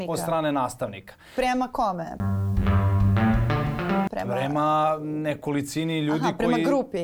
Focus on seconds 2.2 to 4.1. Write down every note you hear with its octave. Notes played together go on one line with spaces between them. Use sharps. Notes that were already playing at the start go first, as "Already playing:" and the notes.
Already playing: G2
F2
G2
G2
A2
A#2
D3
D#3
F3
G3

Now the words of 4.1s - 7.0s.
Prema, prema nekolicini ljudi Aha, prema koji, grupi.